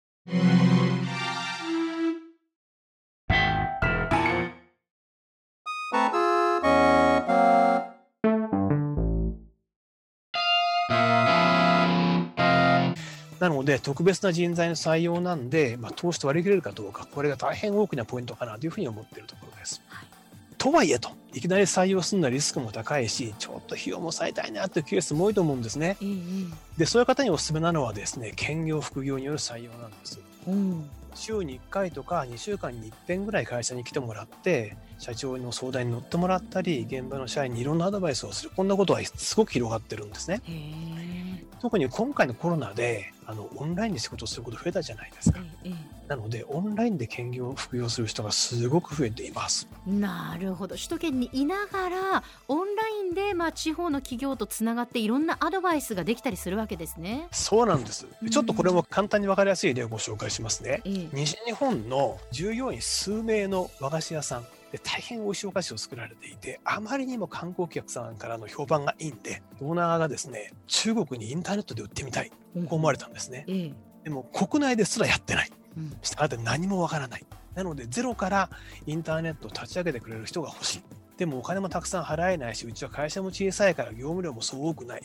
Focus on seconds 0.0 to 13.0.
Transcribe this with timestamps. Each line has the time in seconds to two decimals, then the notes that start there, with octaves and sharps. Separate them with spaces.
0.25 C3 F3 F#3 F#4 B4 C6
0.98 F5 G5 A5 A#5 D6
1.58 E4
3.30 G#1 E2 E5 F#5 G5
3.82 E1 G#2 E5 F6 B6
4.11 E2 A#2 E4 G#5 A5
4.26 F3 C#7
5.66 D#6
5.93 A3 C4 B4 A5 A#5 C#6
6.13 F4 G#4 E6
6.63 E2 C#4 D#5 C#6
7.28 F#3 A#3 C4 F5
8.24 A3
8.52 G2
8.70 D3
8.97 A1
10.35 F5 D#6
10.90 A#2 E5 F5 D#6
11.27 F3 B3 C#4
12.39 C3 F3 D#5 F5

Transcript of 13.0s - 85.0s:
なので、特別な人材の採用なんで、まあ、投資と割り切れるかどうか、これが大変大きなポイントかなというふうに思っているところです。はい、とはいえと、いきなり採用するのはリスクも高いし、ちょっと費用も抑えたいなというケースも多いと思うんですね。で、そういう方にお勧めなのはですね、兼業、副業による採用なんです。うん週に1回とか2週間に1遍ぐらい会社に来てもらって、社長の相談に乗ってもらったり、現場の社員にいろんなアドバイスをする。こんなことはすごく広がってるんですね。特に今回のコロナで、あの、オンラインで仕事すること増えたじゃないですか。なので、オンラインで兼業、副業する人がすごく増えています。なるほど。首都圏にいながら、オンラインで、まあ、地方の企業とつながっていろんなアドバイスができたりするわけですね。そうなんです。ちょっとこれも簡単にわかりやすい例をご紹介しますね。西日本の従業員数名の和菓子屋さん。で大変美味しいお菓子を作られていて、あまりにも観光客さんからの評判がいいんで、オーナーがですね、中国にインターネットで売ってみたい、こう思われたんですね。うん、でも国内ですらやってない。したがって何もわからない。なのでゼロからインターネットを立ち上げてくれる人が欲しい。でもお金もたくさん払えないし、うちは会社も小さいから業務量もそう多くない。